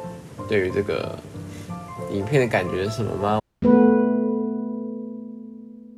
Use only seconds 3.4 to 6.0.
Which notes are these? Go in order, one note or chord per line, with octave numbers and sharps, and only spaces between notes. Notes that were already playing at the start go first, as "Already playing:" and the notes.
A3 B3 B4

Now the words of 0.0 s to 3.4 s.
对于这个影片的感觉是什么吗？